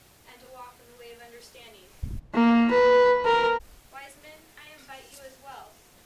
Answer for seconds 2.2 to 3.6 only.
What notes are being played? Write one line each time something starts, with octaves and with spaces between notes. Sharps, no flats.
A#3
B4
A#4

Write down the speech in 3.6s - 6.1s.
Wise men, I invite you as well,